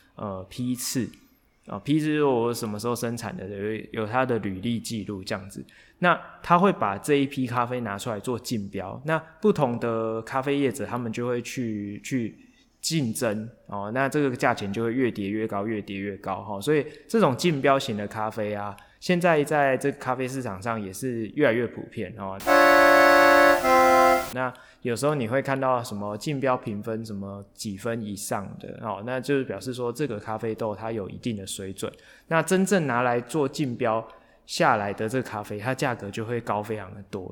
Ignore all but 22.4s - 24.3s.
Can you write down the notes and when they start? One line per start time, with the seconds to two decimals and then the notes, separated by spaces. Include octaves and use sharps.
22.47 D4 F4 C#5 E5 F#5
23.63 C4 F4 E5 F5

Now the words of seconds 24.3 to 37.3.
那有时候你会看到什么竞标评分什么几分以上的哦，那就是表示说这个咖啡豆它有一定的水准。那真正拿来做竞标下来的这个咖啡，它价格就会高非常的多。